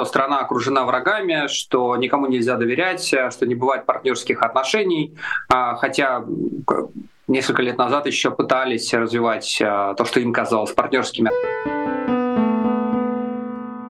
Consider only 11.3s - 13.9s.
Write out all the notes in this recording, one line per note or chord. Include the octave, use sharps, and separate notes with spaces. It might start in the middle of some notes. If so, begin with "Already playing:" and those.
Already playing: B4
A4
D4
C4
B3
A3
B3
B3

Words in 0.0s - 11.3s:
страна окружена врагами, что никому нельзя доверять, что не бывает партнерских отношений. А, хотя несколько лет назад еще пытались развивать э, то, что им казалось партнерскими